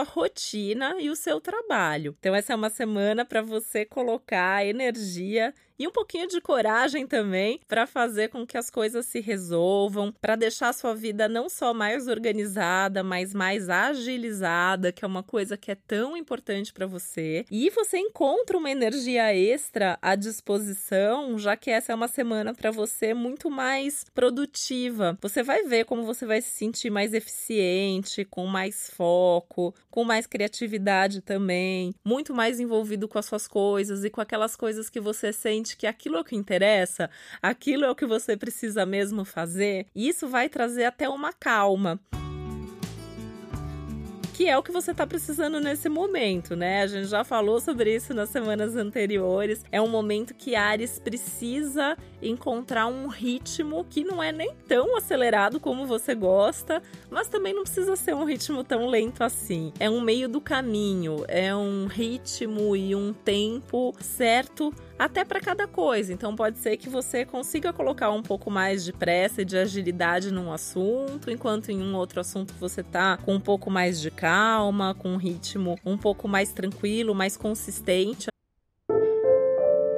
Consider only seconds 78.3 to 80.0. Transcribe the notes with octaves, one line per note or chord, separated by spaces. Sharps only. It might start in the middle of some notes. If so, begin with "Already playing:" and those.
A4
C5
D5